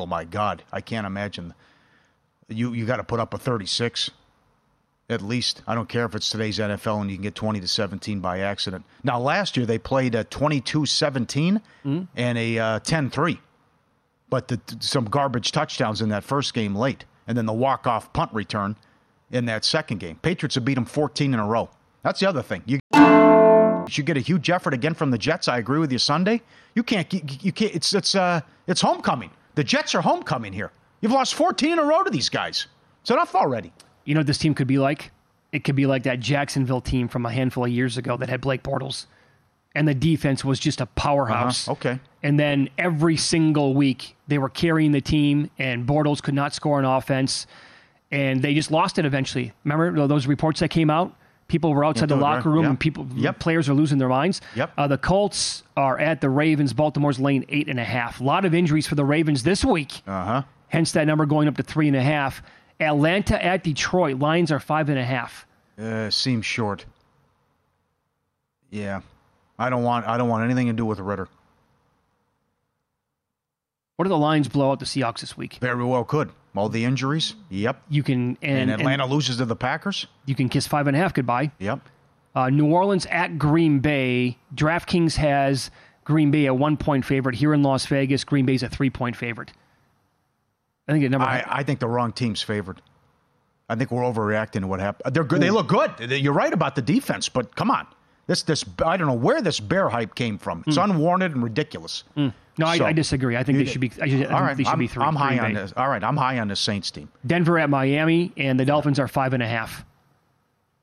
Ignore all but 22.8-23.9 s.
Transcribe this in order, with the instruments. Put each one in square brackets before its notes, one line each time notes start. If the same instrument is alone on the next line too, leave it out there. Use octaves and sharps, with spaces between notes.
[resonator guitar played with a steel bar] F2 D4 A5 [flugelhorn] A3